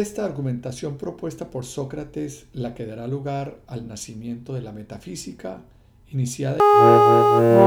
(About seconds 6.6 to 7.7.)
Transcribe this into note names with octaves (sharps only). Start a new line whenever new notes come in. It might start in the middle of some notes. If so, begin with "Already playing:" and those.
Already playing: G#4
A#2
A#2
A#2
G3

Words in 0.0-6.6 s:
esta argumentación propuesta por Sócrates la que dará lugar al nacimiento de la metafísica, iniciada